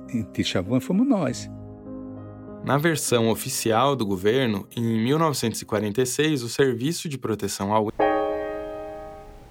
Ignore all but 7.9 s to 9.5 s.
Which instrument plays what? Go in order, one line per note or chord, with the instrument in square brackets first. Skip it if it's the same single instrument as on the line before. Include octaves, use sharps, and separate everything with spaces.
[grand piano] D#4 G#4 C#5 D#5 G5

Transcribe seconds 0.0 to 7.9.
em Tixavan, fomos nós. Na versão oficial do governo, em 1946, o Serviço de Proteção ao